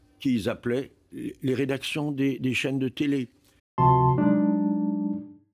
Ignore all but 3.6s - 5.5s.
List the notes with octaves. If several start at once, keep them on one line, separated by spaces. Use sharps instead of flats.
D2 C3 F3 F#4 A5 C6
F#3 G#3 D4 D#4